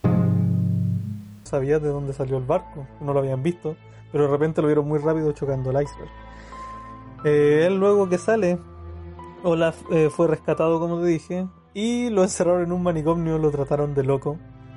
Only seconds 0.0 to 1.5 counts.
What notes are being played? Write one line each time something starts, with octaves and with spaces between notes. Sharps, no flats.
G#2 C3 F3 G#3